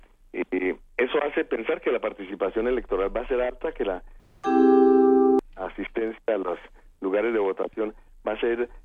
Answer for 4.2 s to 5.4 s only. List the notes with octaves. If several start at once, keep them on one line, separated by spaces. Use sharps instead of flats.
C4 E4 G4 G#4 G5 D6